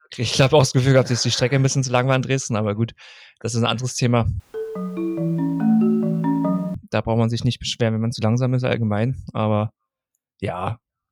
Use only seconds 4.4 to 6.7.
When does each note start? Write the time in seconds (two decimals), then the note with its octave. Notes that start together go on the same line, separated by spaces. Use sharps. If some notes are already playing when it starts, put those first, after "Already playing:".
4.54 A4
4.75 F#3
4.97 E4
5.17 E3
5.38 C#4
5.60 A3
5.81 F#4
6.03 E3
6.24 C#4
6.45 F#3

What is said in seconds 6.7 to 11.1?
Da braucht man sich nicht beschweren, wenn man zu langsam ist allgemein. Aber ja,